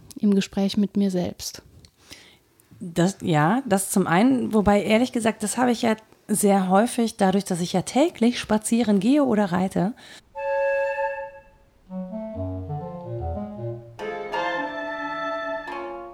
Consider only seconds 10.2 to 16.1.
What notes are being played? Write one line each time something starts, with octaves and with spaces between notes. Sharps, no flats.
C#5 A5
F#3
A3
F#2
D3
F3
A#2
E2
G#3
A#2
F3 G#3 A4
E4 C5 D5 F5 A5 A#5
D4 E5 A5
A#3 C#4 F4